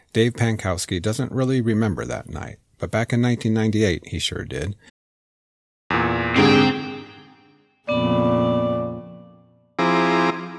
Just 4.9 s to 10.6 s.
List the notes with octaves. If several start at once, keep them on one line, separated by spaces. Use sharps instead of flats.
E2 A#2
G#2 D3 C4 G4 G#4 G5
F2 A#2 C#3 B3 D5 B5
F3 C4 E4 G#4 A#5 D6